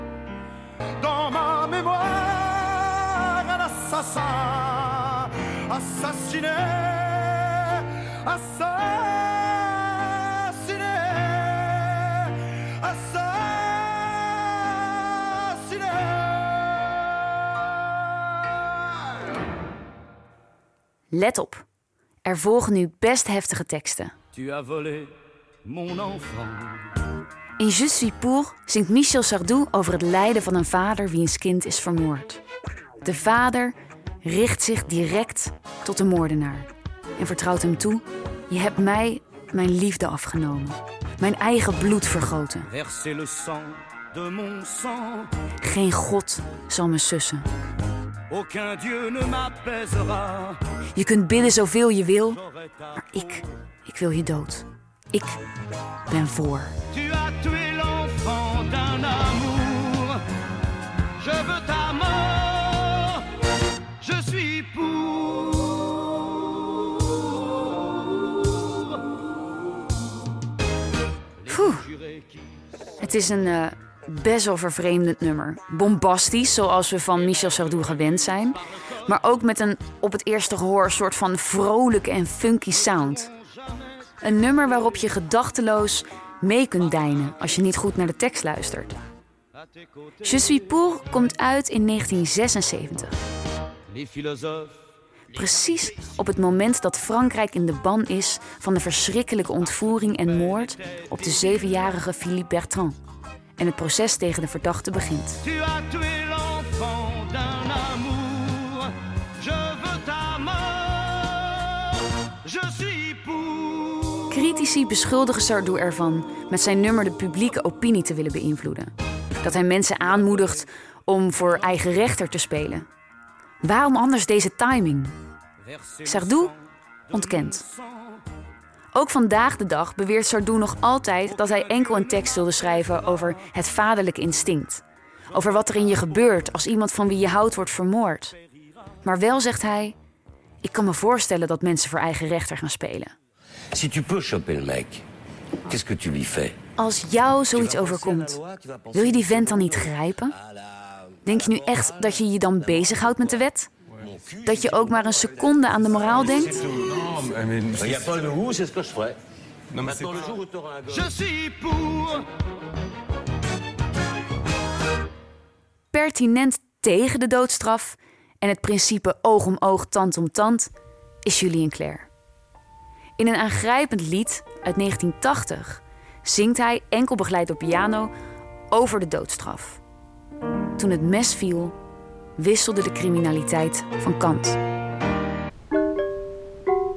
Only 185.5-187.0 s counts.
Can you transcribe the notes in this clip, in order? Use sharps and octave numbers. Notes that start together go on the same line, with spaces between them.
D#4 G4 D#5 F#6
G4 D5
F#4 G4 F#5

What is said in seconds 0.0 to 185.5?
Dans ma mémoire, assassin, assassiné, assassiné, Let op, er volgen nu best heftige teksten. Tu as volé mon enfant. In Je suis pour zingt Michel Sardou over het lijden van een vader wiens kind is vermoord. De vader richt zich direct tot de moordenaar en vertrouwt hem toe: Je hebt mij mijn liefde afgenomen, mijn eigen bloed vergoten. Geen God zal me sussen. Je kunt bidden zoveel je wil, maar ik, ik wil je dood. Ik ben voor. Tu as tué l'enfant d'un amour. Je veux ta mort. Je suis pour. Het is een eh, best wel vervreemdend nummer. Bombastisch, zoals we van Michel Sardou gewend zijn. Maar ook met een op het eerste gehoor soort van vrolijke en funky sound. Een nummer waarop je gedachteloos mee kunt deinen als je niet goed naar de tekst luistert. Je suis pour komt uit in 1976. Les philosophes. Precies op het moment dat Frankrijk in de ban is van de verschrikkelijke ontvoering en moord op de zevenjarige Philippe Bertrand. En het proces tegen de verdachte begint. Critici beschuldigen Sardou ervan met zijn nummer de publieke opinie te willen beïnvloeden. Dat hij mensen aanmoedigt om voor eigen rechter te spelen. Waarom anders deze timing? Sardou ontkent. Ook vandaag de dag beweert Sardou nog altijd dat hij enkel een tekst wilde schrijven over het vaderlijke instinct. Over wat er in je gebeurt als iemand van wie je houdt wordt vermoord. Maar wel zegt hij: Ik kan me voorstellen dat mensen voor eigen rechter gaan spelen. Si tu peux choper le mec, qu'est-ce que tu lui fais Als jou zoiets overkomt, wil je die vent dan niet grijpen? Denk je nu echt dat je je dan bezighoudt met de wet? Dat je ook maar een seconde aan de moraal denkt? Pertinent tegen de doodstraf en het principe oog om oog, tand om tand is Julien Clerc. In een aangrijpend lied uit 1980 zingt hij, enkel begeleid door piano, over de doodstraf. Toen het mes viel, wisselde de criminaliteit van kant.